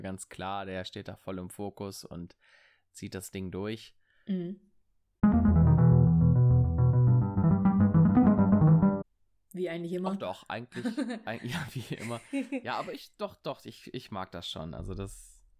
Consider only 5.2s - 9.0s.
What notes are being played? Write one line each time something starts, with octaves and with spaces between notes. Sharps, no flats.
G#3
E2 A#3
G#3
E2
E3
B2 D#3
B2 E3
E2
E2
B2
B2
E2
E2
B2
B2
G2
G2
G2
E3
G2 G3
G2 G3
G2 G#3
G2 E3
G#3
G2
B3
G2 G#3
G2 G3
G2 G#3
D#3
G2 E3
G3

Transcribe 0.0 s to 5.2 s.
Ganz klar, der steht da voll im Fokus und zieht das Ding durch. Mhm.